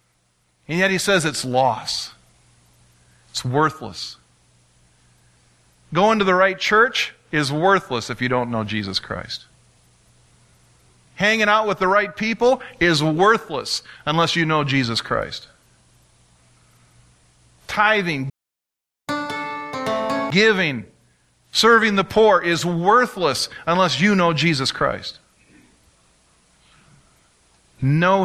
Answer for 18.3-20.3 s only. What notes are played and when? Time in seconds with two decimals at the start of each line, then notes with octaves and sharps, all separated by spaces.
19.09 D4
19.30 A4
19.73 C4
19.86 A3
20.10 C#4